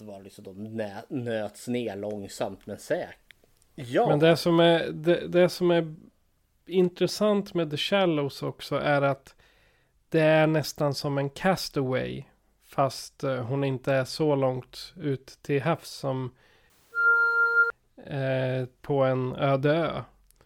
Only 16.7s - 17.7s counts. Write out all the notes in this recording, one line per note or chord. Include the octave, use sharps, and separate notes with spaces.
A#4 F6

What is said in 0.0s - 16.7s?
Var liksom de nöts ner långsamt men säkert. Ja. Men det som, är, det, det som är intressant med The Shallows också är att det är nästan som en castaway. Fast eh, hon inte är så långt ut till havs som